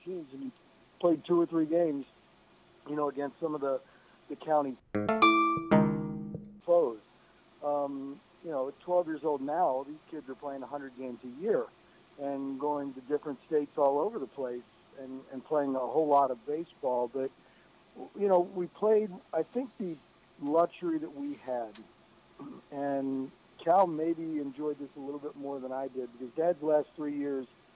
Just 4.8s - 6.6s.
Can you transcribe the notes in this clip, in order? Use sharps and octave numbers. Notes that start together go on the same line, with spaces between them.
G#2
A3 A4 F5
E4 D6
C#2 D#3 G#3 D#4